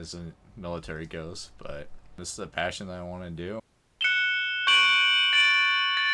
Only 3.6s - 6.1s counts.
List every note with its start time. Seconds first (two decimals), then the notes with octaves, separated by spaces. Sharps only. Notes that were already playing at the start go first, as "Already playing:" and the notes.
4.01 F#6 C#7 E7 G7
4.67 C#6 G6 D7 F#7
5.33 A6 D7 F#7
5.97 A6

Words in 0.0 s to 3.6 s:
as the military goes. But this is a passion that I want to do.